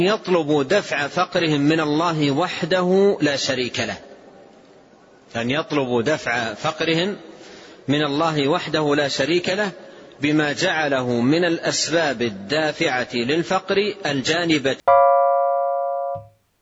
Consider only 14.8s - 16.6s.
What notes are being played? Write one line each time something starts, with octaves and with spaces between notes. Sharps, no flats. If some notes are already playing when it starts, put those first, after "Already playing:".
C#5 F5 B5 D6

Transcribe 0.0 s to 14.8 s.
يطلبوا دفع فقرهم من الله وحده لا شريك له. أن يطلبوا دفع فقرهم من الله وحده لا شريك له بما جعله من الأسباب الدافعة للفقر الجانبة